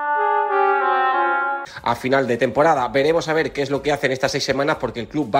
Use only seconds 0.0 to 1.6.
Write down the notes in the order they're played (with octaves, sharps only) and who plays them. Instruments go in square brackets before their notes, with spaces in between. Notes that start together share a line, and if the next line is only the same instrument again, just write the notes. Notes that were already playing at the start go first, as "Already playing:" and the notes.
Already playing: [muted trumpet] D4
[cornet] G#4
[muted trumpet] C#4 [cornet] G4
[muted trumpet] C4 [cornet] F#4
[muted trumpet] C#4 [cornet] F4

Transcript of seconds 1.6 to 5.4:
a final de temporada. Veremos a ver qué es lo que hacen estas seis semanas porque el club va